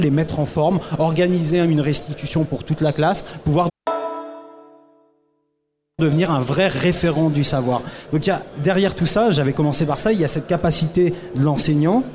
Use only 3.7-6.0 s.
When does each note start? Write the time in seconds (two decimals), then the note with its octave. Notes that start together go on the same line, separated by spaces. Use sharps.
3.87 D3 E4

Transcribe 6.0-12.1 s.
devenir un vrai référent du savoir. Donc derrière tout ça, j'avais commencé par ça, il y a cette capacité de l'enseignant,